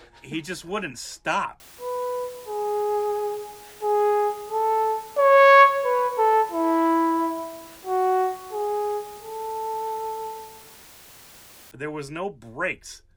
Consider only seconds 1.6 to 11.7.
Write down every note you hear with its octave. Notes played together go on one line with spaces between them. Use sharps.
B4
G#4
G#4
A4
C#5
B4
A4
E4
F#4
G#4
A4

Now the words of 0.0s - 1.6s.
he just wouldn't stop.